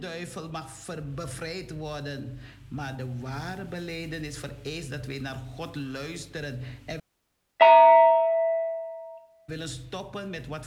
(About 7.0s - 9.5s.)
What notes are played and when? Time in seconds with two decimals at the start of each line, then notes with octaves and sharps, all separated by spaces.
7.61 E5 A#5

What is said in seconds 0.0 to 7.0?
duivel mag bevrijd worden. Maar de ware is vereist dat wij naar God luisteren en